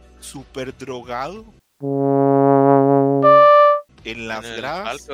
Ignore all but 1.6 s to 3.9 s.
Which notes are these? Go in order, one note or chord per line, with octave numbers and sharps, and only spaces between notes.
C#3
D5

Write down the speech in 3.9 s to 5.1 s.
en las gradas.